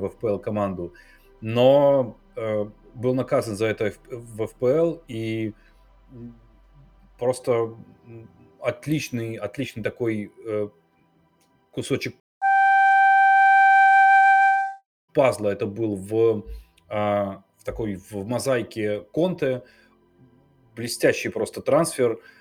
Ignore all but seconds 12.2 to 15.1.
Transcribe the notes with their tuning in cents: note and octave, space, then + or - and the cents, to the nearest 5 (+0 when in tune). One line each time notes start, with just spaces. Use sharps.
G5 -10